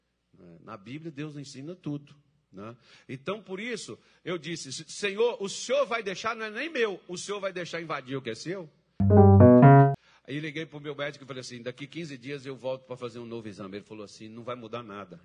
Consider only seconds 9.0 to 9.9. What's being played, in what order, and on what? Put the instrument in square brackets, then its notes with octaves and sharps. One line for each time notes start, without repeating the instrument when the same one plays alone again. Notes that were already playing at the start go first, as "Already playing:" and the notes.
Already playing: [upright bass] G2
[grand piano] G#3
G3
B2
C#3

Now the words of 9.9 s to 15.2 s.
Aí liguei para o meu médico e falei assim: daqui 15 dias eu volto para fazer um novo exame. Ele falou assim: não vai mudar nada.